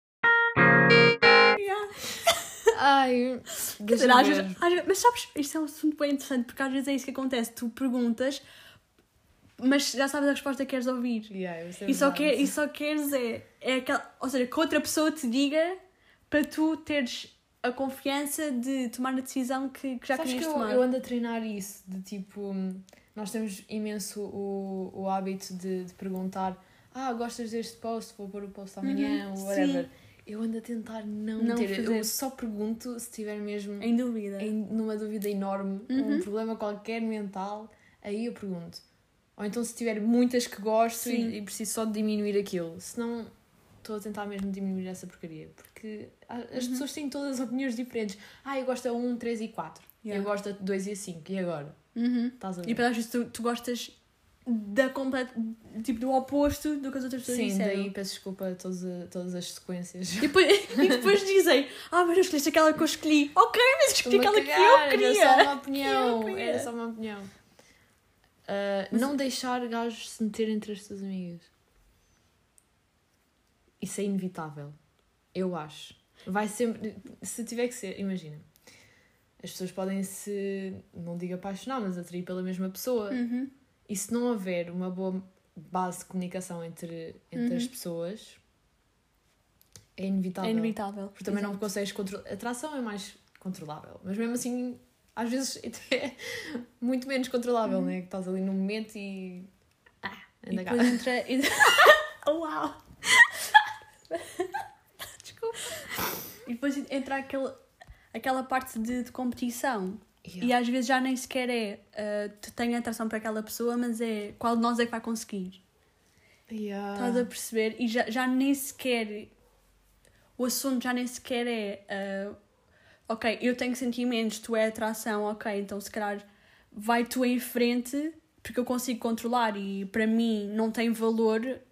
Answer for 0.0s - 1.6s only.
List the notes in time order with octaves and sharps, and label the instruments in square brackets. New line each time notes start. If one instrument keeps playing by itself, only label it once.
[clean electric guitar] A#4
C#3 F3 A#3
[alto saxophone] A#4
[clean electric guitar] G#3 C4 [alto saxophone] A#4